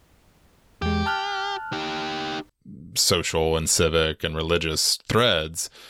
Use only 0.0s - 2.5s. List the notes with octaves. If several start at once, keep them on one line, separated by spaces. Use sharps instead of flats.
E2 G#3 G4
A5 F6 F#6
D#4 G4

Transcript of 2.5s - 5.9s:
social and civic and religious threads